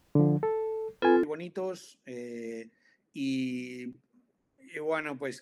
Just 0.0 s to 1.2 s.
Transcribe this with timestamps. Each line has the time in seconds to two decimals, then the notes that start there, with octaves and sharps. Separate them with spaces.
0.15 D3 F3
0.43 A4
1.02 C4 F4 A4 B4 G#5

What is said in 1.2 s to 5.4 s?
bonitos eh, y y bueno, pues